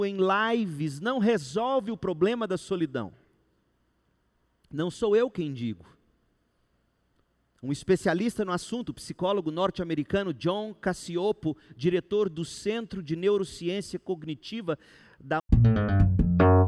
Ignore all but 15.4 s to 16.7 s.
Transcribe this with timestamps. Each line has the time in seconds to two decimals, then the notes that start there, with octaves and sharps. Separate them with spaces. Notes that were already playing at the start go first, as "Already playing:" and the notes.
15.52 A#2
15.64 A2
15.76 G#2
15.88 G2
16.00 F#2
16.19 F2
16.39 F#2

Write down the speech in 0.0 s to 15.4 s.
em lives, não resolve o problema da solidão. Não sou eu quem digo. Um especialista no assunto, psicólogo norte-americano John Cassiopo, diretor do Centro de Neurociência Cognitiva da